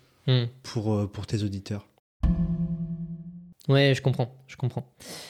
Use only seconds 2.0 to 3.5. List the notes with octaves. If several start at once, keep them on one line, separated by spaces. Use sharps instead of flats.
E3 F3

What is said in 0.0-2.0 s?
hmm. pour, pour tes auditeurs.